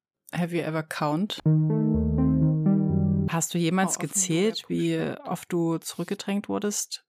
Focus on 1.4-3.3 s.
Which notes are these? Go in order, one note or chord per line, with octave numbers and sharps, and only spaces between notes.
D#3
A3
D#2
C4
D#3
G3
F#2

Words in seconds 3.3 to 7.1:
Hast du jemals gezählt, wie oft du zurückgedrängt wurdest?